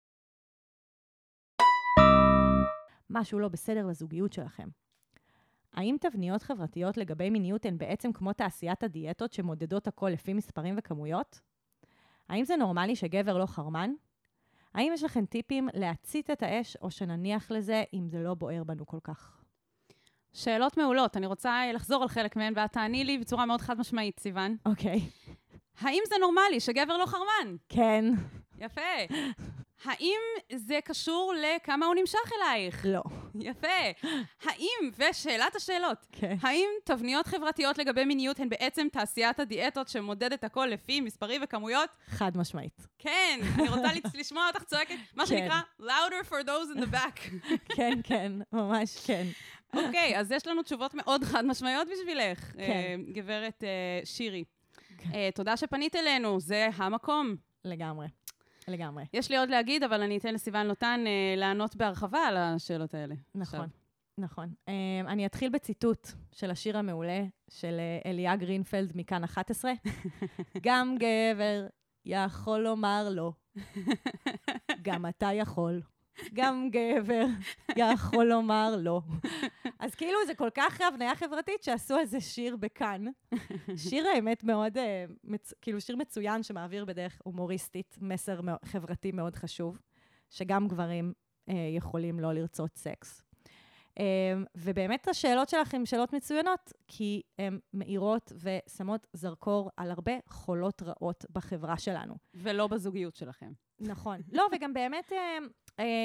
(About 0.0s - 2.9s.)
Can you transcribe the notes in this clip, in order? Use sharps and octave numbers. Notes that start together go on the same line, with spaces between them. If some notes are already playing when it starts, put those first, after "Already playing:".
B5
C2 D#5 D6 E6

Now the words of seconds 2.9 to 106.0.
משהו לא בסדר בזוגיות שלכם. האם תבניות חברתיות לגבי מיניות הן בעצם כמו תעשיית הדיאטות שמודדות הכל לפי מספרים וכמויות? האם זה נורמלי שגבר לא חרמן? האם יש לכם טיפים להצית את האש, או שנניח לזה אם זה לא בוער בנו כל כך? שאלות מעולות, אני רוצה לחזור על חלק מהן, ואת תעני לי בצורה מאוד חד משמעית, סיוון. אוקיי. האם זה נורמלי שגבר לא חרמן? כן. יפה. האם זה קשור לכמה הוא נמשך אלייך? לא. יפה. האם, ושאלת השאלות, כן. האם תבניות חברתיות לגבי מיניות הן בעצם תעשיית הדיאטות שמודדת הכל לפי מספרים וכמויות? חד משמעית. כן, אני רוצה לשמוע אותך צועקת, מה כן. שנקרא, louder for those in the back. כן, כן, ממש כן. אוקיי, אז יש לנו תשובות מאוד חד משמעיות בשבילך, כן. אה, גברת אה, שירי. אה, תודה שפנית אלינו, זה המקום. לגמרי. לגמרי. יש לי עוד להגיד, אבל אני אתן לסיוון לוטן אה, לענות בהרחבה על השאלות האלה. נכון, עכשיו. נכון. Um, אני אתחיל בציטוט של השיר המעולה של אליה גרינפלד מכאן 11. גם גבר יכול לומר לא. גם אתה יכול. גם גבר יכול לומר לא. אז כאילו זה כל כך הבניה חברתית שעשו איזה שיר בכאן. שיר האמת מאוד, אה, מצ... כאילו שיר מצוין שמעביר בדרך הומוריסטית מסר חברתי מאוד חשוב, שגם גברים אה, יכולים לא לרצות סקס. אה, ובאמת השאלות שלך הן שאלות מצוינות, כי הן מאירות ושמות זרקור על הרבה חולות רעות בחברה שלנו. ולא בזוגיות שלכם. נכון. לא, וגם באמת, אה,